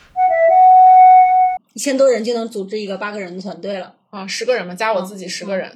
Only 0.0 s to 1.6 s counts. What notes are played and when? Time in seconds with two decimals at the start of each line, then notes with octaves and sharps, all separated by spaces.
0.16 F#5
0.29 E5
0.49 F#5